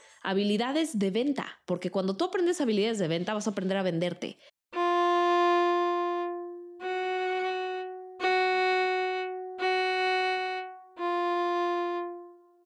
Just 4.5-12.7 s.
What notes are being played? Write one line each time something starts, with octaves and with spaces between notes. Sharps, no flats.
F4
F#4
F#4
F#4
F4